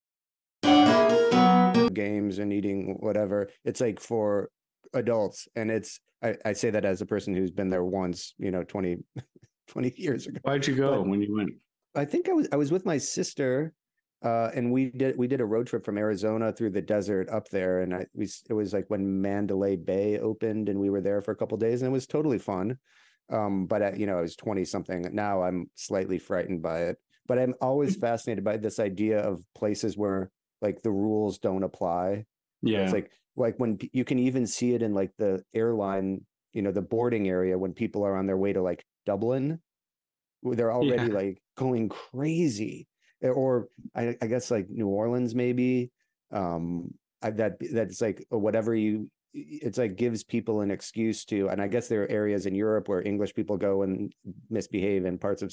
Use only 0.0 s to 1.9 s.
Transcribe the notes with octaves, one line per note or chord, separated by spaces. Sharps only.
G#2 D4 B4 C#5 F#5
A#3 E4 G#4
A#4
F#3 B3 B4
A#3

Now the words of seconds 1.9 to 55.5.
games and eating whatever it's like for adults and it's I, I say that as a person who's been there once you know 20 20 years ago Why'd you go but- when you went? I think I was I was with my sister, uh, and we did we did a road trip from Arizona through the desert up there, and I we it was like when Mandalay Bay opened, and we were there for a couple days, and it was totally fun. Um, but I, you know, I was twenty something. Now I'm slightly frightened by it, but I'm always fascinated by this idea of places where like the rules don't apply. Yeah. It's like like when you can even see it in like the airline, you know, the boarding area when people are on their way to like Dublin, they're already Yeah. like going crazy. Eh, Or I, I guess like New Orleans, maybe. Um, I, that that's like whatever you. It's like gives people an excuse to, and I guess there are areas in Europe where English people go and misbehave in parts of